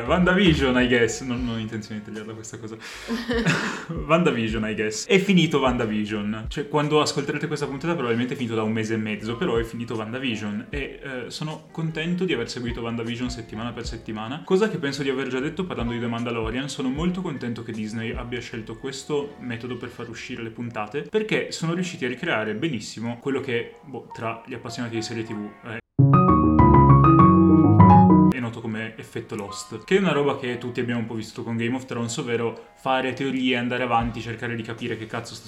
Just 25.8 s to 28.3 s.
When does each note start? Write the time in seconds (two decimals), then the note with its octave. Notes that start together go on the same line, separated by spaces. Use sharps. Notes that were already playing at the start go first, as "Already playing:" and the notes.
25.99 C#3
26.13 F#3 D#6
26.28 D#2 C#6
26.43 D#2
26.59 C#2 B5
26.73 C#3 B5
26.89 C#3 C#6
27.04 E3 D#6
27.19 F#2 C#6
27.34 E3
27.49 D#3
27.64 G#2
27.79 F#2 B5
27.90 G#5
27.95 F#2
28.10 D#3 B5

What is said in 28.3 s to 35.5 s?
è noto come effetto Lost, che è una roba che tutti abbiamo un po' visto con Game of Thrones, ovvero fare teorie, andare avanti, cercare di capire che cazzo sta